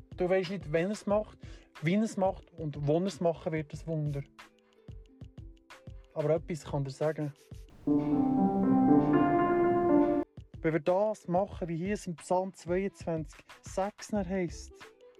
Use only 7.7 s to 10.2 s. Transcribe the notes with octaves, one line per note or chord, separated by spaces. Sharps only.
D3
C4
G3
C4
D3
F4
F4
F4
D4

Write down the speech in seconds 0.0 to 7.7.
Du weißt nicht, wenn er es macht, wie er es macht und wo er es machen wird, das Wunder. Aber etwas kann er sagen.